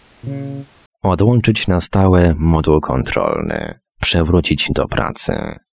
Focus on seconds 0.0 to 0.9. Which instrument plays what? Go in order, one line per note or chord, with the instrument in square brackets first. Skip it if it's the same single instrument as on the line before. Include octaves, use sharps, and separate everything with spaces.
[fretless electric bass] A#2 C#3